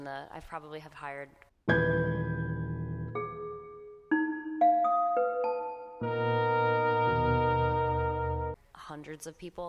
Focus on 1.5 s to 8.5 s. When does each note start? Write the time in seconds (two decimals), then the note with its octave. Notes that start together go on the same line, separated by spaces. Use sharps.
1.68 D#1 E3 B4 G6 G#6
3.15 G#4
4.11 D#4
4.61 F5
4.84 D#6
5.17 B4
5.44 A5
6.01 A#2 B3 D#4 A#4
7.07 D#2 B2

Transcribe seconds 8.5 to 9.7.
hundreds of people